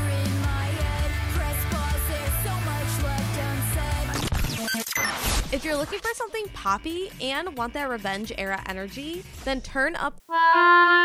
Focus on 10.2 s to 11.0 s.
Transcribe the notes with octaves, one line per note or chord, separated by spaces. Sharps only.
E4
F4
F4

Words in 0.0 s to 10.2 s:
in my head. Press pause, there's so much left unsaid. If you're looking for something poppy and want that revenge era energy, then turn up